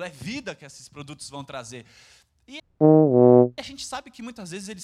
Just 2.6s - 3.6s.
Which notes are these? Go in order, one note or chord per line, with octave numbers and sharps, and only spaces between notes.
D#3
B2